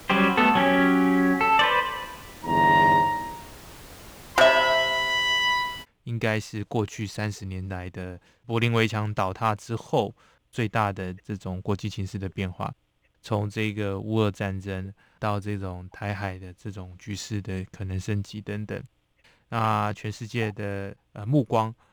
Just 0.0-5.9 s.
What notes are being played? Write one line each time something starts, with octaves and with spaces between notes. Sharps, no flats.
F#3 G3 C#4 G4 C5
A3 B3 A4
F#3 C#4 G4
A4
B4 C5 D5
G1 E2 G#2 A#5
C3 E5 B5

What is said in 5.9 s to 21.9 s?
应该是过去三十年来的柏林围墙倒塌之后最大的这种国际情势的变化，从这个乌俄战争到这种台海的这种局势的可能升级等等，那全世界的呃目光